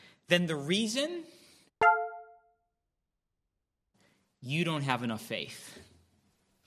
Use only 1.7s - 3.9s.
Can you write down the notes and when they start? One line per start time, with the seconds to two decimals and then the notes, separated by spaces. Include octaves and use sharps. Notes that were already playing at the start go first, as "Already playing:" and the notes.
1.81 A4 F5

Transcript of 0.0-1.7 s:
then the reason